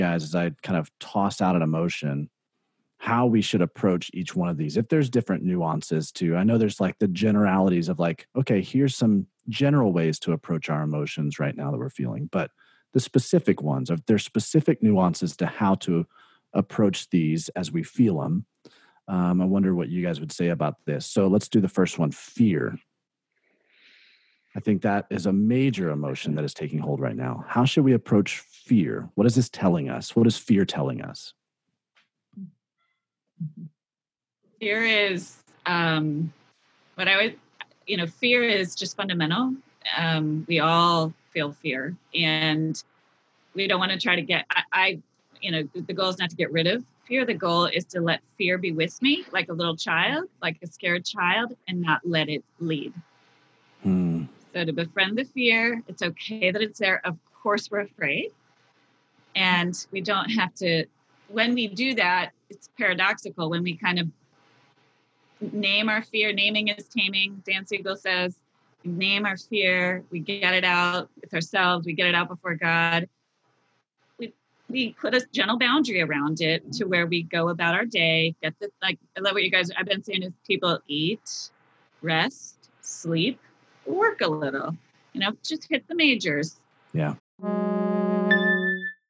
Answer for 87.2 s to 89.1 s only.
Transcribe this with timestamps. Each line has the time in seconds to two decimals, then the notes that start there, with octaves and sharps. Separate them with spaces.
87.42 F#3 G#3
88.31 A6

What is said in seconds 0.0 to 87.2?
guys as I kind of toss out an emotion how we should approach each one of these if there's different nuances too i know there's like the generalities of like okay here's some general ways to approach our emotions right now that we're feeling but the specific ones if there's specific nuances to how to approach these as we feel them um, i wonder what you guys would say about this. So let's do the first one fear. I think that is a major emotion that is taking hold right now. How should we approach fear? What is this telling us? What is fear telling us? Fear is um, what I would, you know, fear is just fundamental. Um, we all feel fear, and we don't want to try to get. I, I, you know, the, goal is not to get rid of fear. The goal is to let fear be with me, like a little child, like a scared child, and not let it lead. Hmm. So to befriend the fear, it's okay that it's there. Of course, we're afraid, and we don't have to. When we do that, it's paradoxical. When we kind of name our fear, naming is taming. Dan Siegel says, name our fear, we get it out with ourselves, we get it out before God. We we put a gentle boundary around it to where we go about our day. Get the like. I love what you guys. I've been saying is people eat, rest, sleep, work a little. You know, just hit the majors. Yeah.